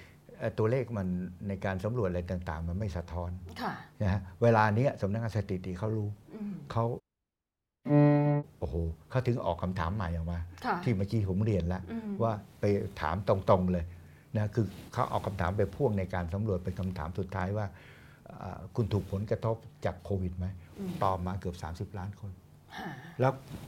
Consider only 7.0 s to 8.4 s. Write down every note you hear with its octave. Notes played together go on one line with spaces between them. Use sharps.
D3